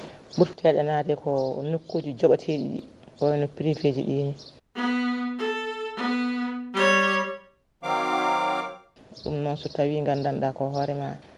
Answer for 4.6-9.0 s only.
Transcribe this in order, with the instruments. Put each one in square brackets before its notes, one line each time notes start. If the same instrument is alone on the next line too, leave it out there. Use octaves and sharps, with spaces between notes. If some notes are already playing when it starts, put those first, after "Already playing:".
[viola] B3
A4
B3
G3 C#5
[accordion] D#3 F#3 C4 F5 D6